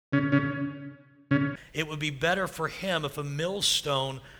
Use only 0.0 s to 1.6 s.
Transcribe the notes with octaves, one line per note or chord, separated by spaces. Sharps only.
C#3 C#4
C#3 C#4
C#3 C#4